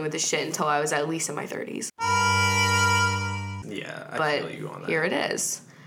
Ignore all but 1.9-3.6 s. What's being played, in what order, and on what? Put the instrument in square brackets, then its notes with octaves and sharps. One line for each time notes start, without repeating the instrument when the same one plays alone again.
[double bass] G2 [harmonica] A#4 B5